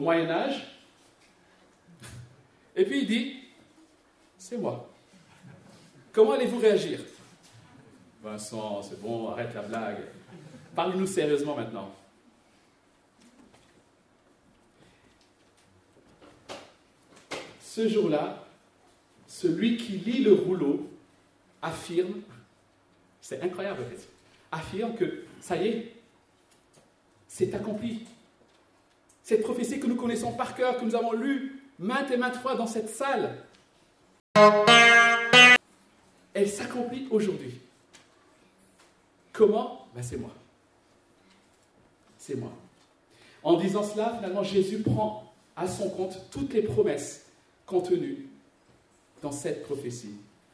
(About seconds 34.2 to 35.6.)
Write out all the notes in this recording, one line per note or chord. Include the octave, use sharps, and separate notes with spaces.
G#3
A#3
B3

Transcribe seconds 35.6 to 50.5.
elle s'accomplit aujourd'hui. Comment ben, C'est moi. C'est moi. En disant cela, finalement, Jésus prend à son compte toutes les promesses contenues dans cette prophétie.